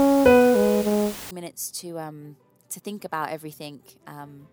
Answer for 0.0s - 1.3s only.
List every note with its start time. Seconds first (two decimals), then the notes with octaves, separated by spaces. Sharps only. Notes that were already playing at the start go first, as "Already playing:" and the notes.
Already playing: C#4
0.26 B3 B4
0.55 G#3
0.84 G#3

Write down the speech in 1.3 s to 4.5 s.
minutes to um, to think about everything, um,